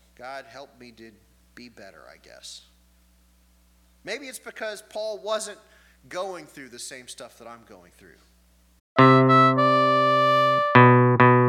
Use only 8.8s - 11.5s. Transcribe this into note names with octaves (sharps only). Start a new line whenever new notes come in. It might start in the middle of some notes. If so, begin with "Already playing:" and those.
C3 E5
E5
D5
B2
B2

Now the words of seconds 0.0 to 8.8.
God, help me to be better, I guess. Maybe it's because Paul wasn't going through the same stuff that I'm going through.